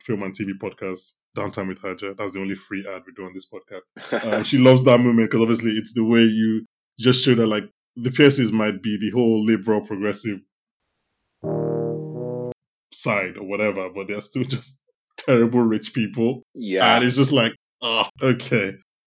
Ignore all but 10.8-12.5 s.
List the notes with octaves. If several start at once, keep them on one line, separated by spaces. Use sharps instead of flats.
A#2 D#3 G3
B2